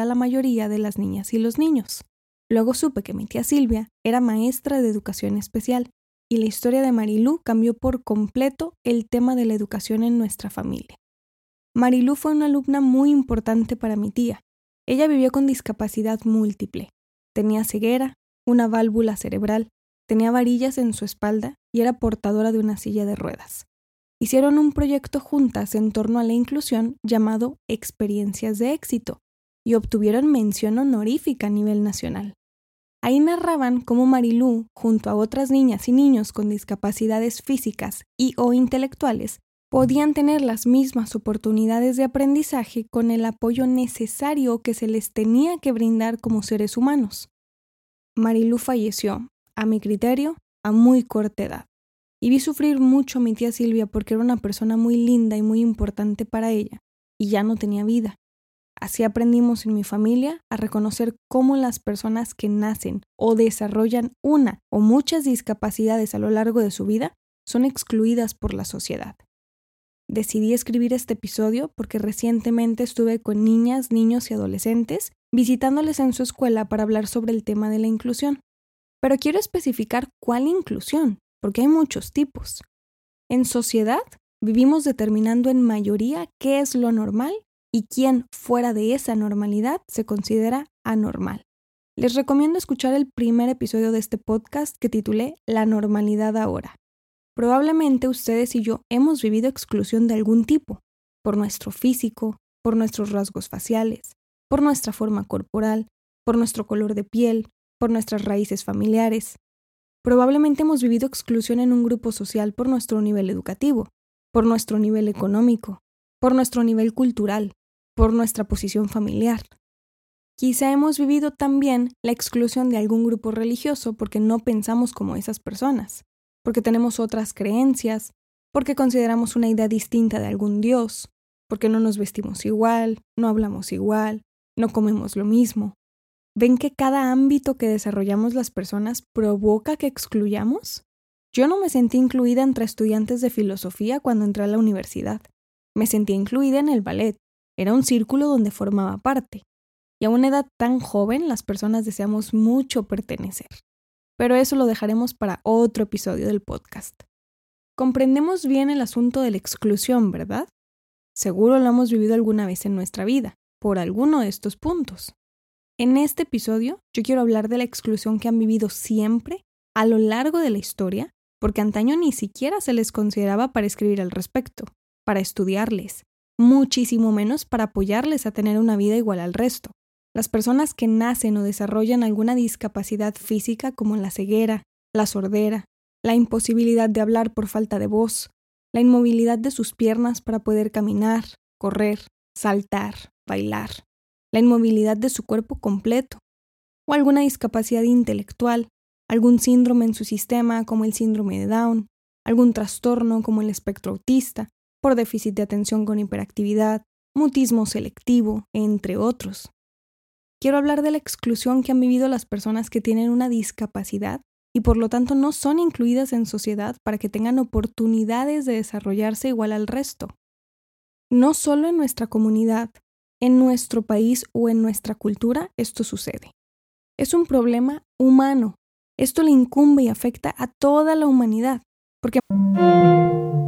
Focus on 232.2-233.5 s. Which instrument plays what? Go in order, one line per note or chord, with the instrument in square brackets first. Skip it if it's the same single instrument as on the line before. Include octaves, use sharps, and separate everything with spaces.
[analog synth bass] G3
[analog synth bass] F#3 [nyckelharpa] F4
[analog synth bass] F3
E3
D#3
D#3
D3